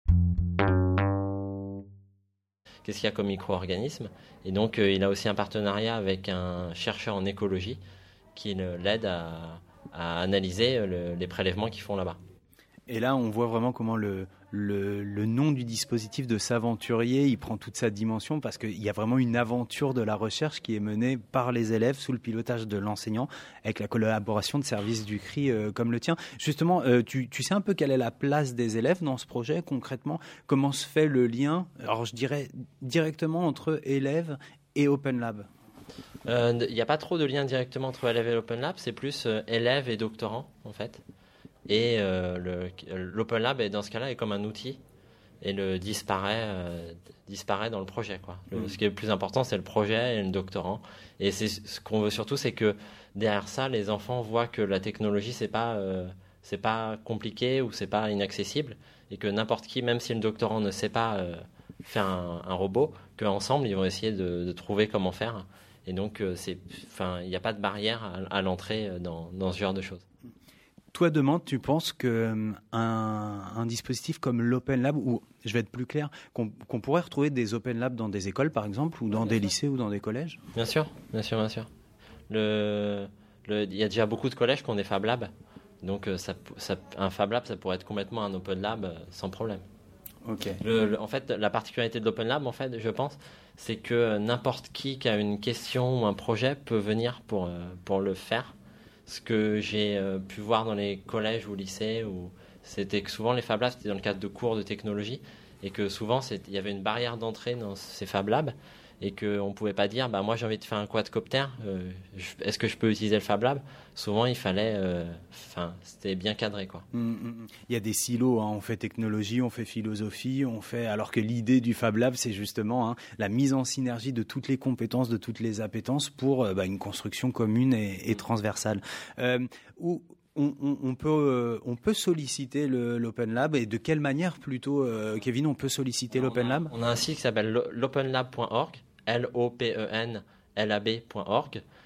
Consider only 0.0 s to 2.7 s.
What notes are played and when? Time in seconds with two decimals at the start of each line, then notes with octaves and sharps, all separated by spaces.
0.08 F2
0.38 F2
0.59 G2
0.67 F#2
0.97 G2